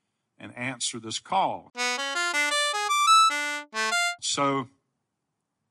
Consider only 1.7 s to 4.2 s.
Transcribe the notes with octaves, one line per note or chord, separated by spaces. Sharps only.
B3
C#4
F4
D4
D5
G#4
D6
E6
D4
A3
F5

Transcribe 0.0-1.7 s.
and answer this call.